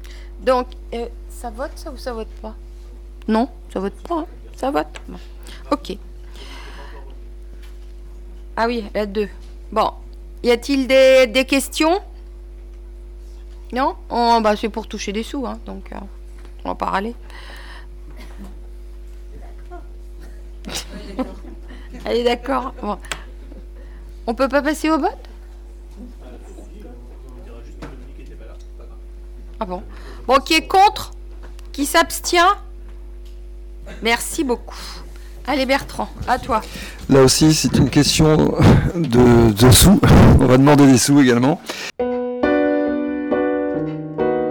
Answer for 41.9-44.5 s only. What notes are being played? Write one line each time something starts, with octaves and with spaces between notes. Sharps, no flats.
B3
D4 F#4 B4 D5
B3
D4 F#4 B4 D5
D#3
A#3 D#4 F#4 B4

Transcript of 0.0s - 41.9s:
Donc, euh, ça vote ça ou ça vote pas? Non, ça vote pas. Hein. ça vote. Ok. Ah oui, la 2. Bon. Y a-t-il des, questions? Non? Oh, bah, C'est pour toucher des sous, hein, donc... Euh. On va parler. Allez, d'accord. Bon. On peut pas passer au vote? Ah bon? Bon, qui est contre? Qui s'abstient? Merci beaucoup. Allez Bertrand, à toi. Là aussi, c'est une question de, sous. On va demander des sous également.